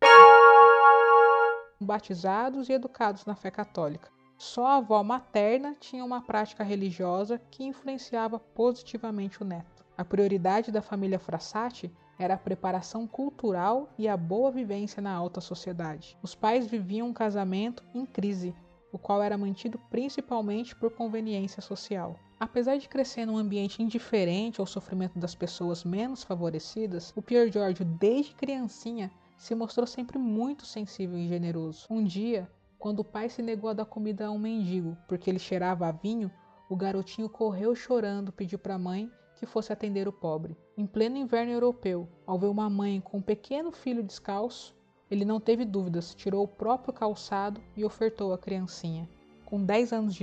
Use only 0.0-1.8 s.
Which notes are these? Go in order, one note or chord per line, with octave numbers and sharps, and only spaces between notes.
A#4 C#5 G#5 C#6 F6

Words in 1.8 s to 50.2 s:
batizados e educados na fé católica. Só a avó materna tinha uma prática religiosa que influenciava positivamente o neto. A prioridade da família Frassati era a preparação cultural e a boa vivência na alta sociedade. Os pais viviam um casamento em crise, o qual era mantido principalmente por conveniência social. Apesar de crescer num ambiente indiferente ao sofrimento das pessoas menos favorecidas, o Pier Giorgio, desde criancinha, se mostrou sempre muito sensível e generoso. Um dia, quando o pai se negou a dar comida a um mendigo porque ele cheirava a vinho, o garotinho correu chorando, pediu para a mãe que fosse atender o pobre. Em pleno inverno europeu, ao ver uma mãe com um pequeno filho descalço, ele não teve dúvidas, tirou o próprio calçado e ofertou à criancinha. Com 10 anos de